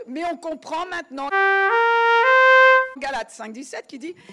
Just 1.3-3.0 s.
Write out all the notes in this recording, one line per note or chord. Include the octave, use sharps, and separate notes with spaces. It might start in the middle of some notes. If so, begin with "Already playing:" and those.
Already playing: G4
A#4
C5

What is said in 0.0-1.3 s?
mais on comprend maintenant